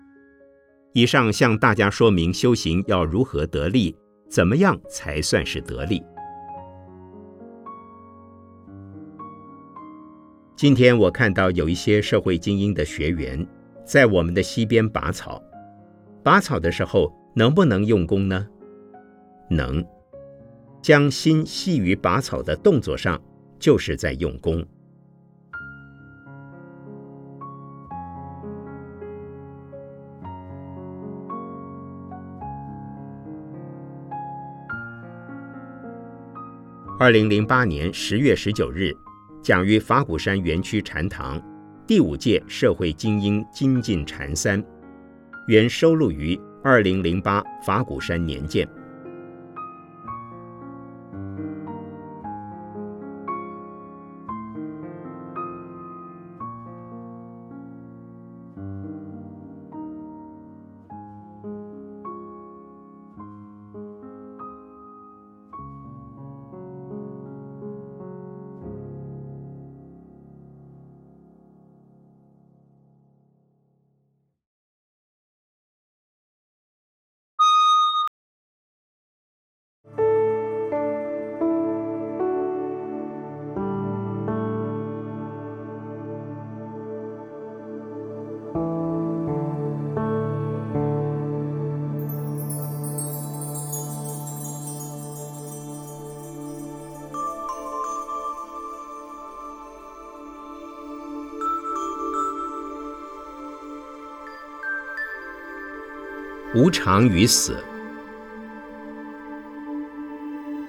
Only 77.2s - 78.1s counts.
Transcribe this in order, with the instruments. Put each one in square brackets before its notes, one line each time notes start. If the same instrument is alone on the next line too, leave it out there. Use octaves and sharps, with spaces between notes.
[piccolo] D#6